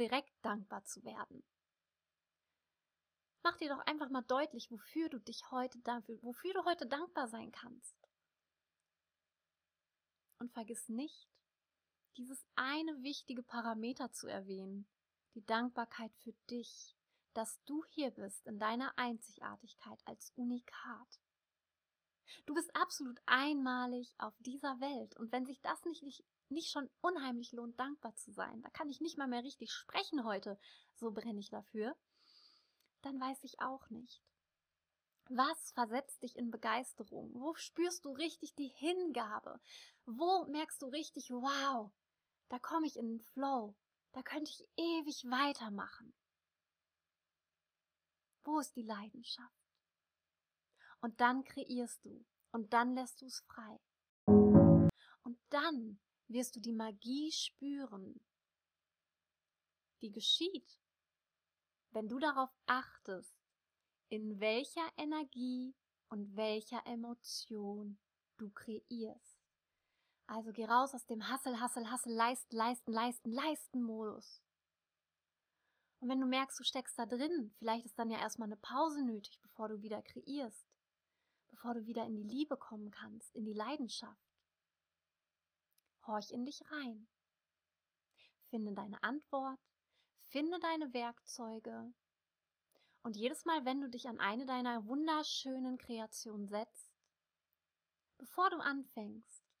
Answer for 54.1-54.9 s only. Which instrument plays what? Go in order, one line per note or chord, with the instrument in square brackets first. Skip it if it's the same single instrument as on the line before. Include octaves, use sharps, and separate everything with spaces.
[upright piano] E2 G#2 [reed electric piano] G#3
[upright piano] F#2 A2 [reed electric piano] E3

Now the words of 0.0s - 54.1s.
direkt dankbar zu werden? Mach dir doch einfach mal deutlich, wofür du dich heute dafür, wofür du heute dankbar sein kannst. Und vergiss nicht, dieses eine wichtige Parameter zu erwähnen, die Dankbarkeit für dich, dass du hier bist in deiner Einzigartigkeit als Unikat. Du bist absolut einmalig auf dieser Welt und wenn sich das nicht, nicht, nicht schon unheimlich lohnt, dankbar zu sein, da kann ich nicht mal mehr richtig sprechen heute, so brenne ich dafür, dann weiß ich auch nicht. Was versetzt dich in Begeisterung? Wo spürst du richtig die Hingabe? Wo merkst du richtig, wow, da komme ich in den Flow, da könnte ich ewig weitermachen? Wo ist die Leidenschaft? Und dann kreierst du und dann lässt du es frei.